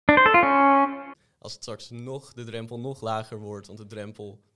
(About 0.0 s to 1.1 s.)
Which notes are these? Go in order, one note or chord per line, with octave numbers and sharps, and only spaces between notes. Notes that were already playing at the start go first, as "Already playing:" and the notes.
D4
C5
A4
F4
C#4